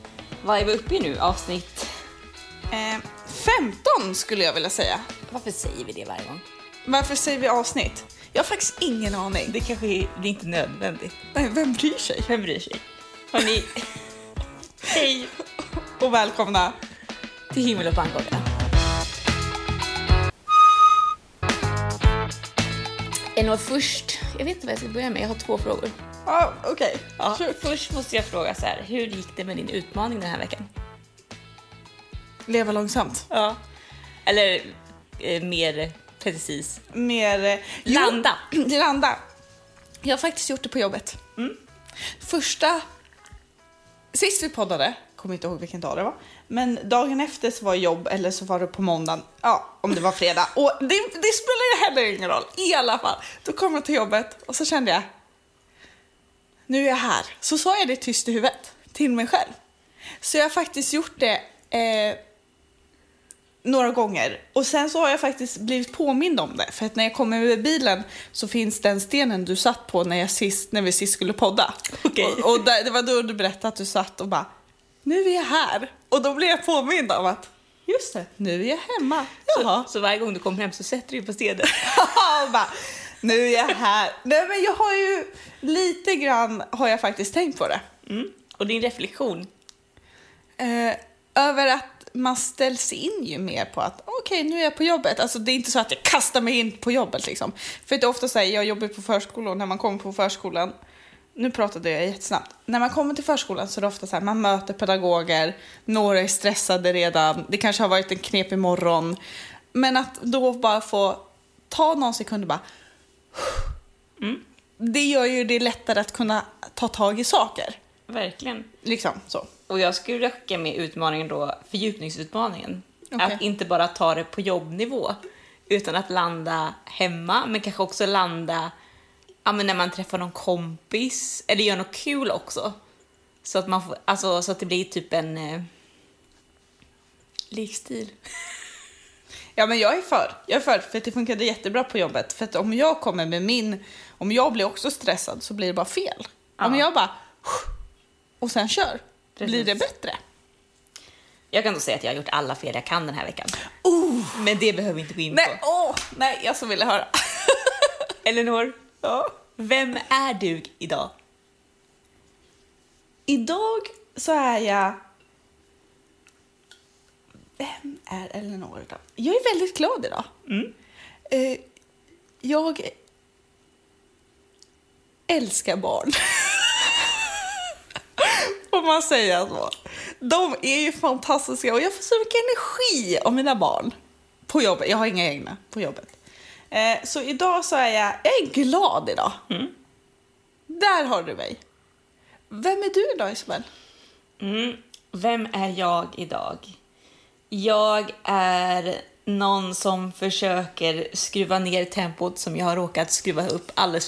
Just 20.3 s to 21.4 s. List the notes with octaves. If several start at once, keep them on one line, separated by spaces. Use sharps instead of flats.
D#6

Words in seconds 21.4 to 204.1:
Elinor, först, jag vet inte vad jag ska börja med, jag har två frågor. Ja, okej. Ja, Kör. först måste jag fråga så här, hur gick det med din utmaning den här veckan? Leva långsamt. Ja. Eller eh, mer precis, Mer... eh, jo, landa. landa. Jag har faktiskt gjort det på jobbet. Mm. Första... Sist vi poddade, kommer inte ihåg vilken dag det var, men dagen efter så var jobb eller så var det på måndagen, ja om det var fredag. Och det, det spelar ju heller ingen roll, i alla fall. Då kom jag till jobbet och så kände jag, nu är jag här. Så sa jag det tyst i huvudet till mig själv. Så jag har faktiskt gjort det eh, några gånger. Och sen så har jag faktiskt blivit påmind om det. För att när jag kommer med bilen så finns den stenen du satt på när, jag sist, när vi sist skulle podda. Okej. Och, och där, det var då du berättade att du satt och bara, nu är jag här. Och då blev jag påmind om att, just det, nu är jag hemma. Jaha. Så, så varje gång du kommer hem så sätter du dig på stenen. och bara, nu är jag här. Nej men jag har ju, lite grann har jag faktiskt tänkt på det. Mm. Och din reflektion? eh, över att man ställs in ju mer på att okej, nu är jag på jobbet. Alltså det är inte så att jag kastar mig in på jobbet liksom. För det är ofta så här, jag jobbar på förskolan och när man kommer på förskolan, nu pratade jag jättesnabbt. När man kommer till förskolan så är det ofta så här, man möter pedagoger, några är stressade redan, det kanske har varit en knepig morgon. Men att då bara få ta någon sekund och bara Mm. det gör ju det lättare att kunna ta tag i saker. Verkligen. Liksom så. Och jag skulle räcka med utmaningen då, fördjupningsutmaningen. Okej. Att inte bara ta det på jobbnivå, utan att landa hemma, men kanske också landa ja, men när man träffar någon kompis, eller gör något kul också. Så att, man får, alltså, så att det blir typ en eh, livsstil. Ja men jag är för. Jag är för, för att det funkade jättebra på jobbet. För att om jag kommer med min, om jag blir också stressad så blir det bara fel. Ja. Om jag bara och sen kör, Precis. blir det bättre. Jag kan då säga att jag har gjort alla fel jag kan den här veckan. Oh, Men det behöver vi inte gå in nej, på. åh, nej, jag så ville höra. Elinor, ja. vem är du idag? Idag så är jag... Vem är Elinor idag? Jag är väldigt glad idag. Mm. Eh, jag älskar barn. Får man säga så? De är ju fantastiska och jag får så mycket energi av mina barn på jobbet. Jag har inga egna på jobbet. Eh, så idag så är jag, jag är glad idag. Mm. Där har du mig. Vem är du idag Isabel? Mm. Vem är jag idag? Jag är någon som försöker skruva ner tempot som jag har råkat skruva upp alldeles